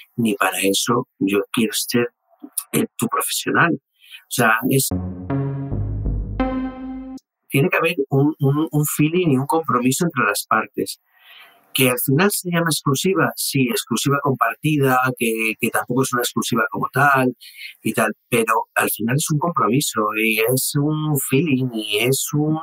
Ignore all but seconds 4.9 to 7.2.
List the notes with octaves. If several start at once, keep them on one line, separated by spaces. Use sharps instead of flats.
F#2
C#3
G#1
G1
C4